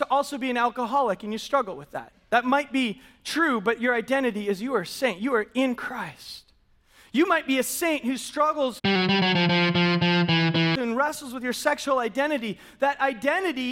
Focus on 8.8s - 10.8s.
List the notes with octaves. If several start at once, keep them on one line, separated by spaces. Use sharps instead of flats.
G3
F#3
G3
F#3
F3
F3
F3
F3
E3
E3